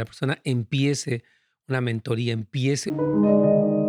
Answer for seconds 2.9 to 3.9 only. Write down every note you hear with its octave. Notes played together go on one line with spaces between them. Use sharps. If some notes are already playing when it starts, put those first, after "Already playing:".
Already playing: D3 D#4
B4
G#3 D#4
D#5
D5
D#3 D#5
D5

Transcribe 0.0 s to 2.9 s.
la persona empiece una mentoría, empiece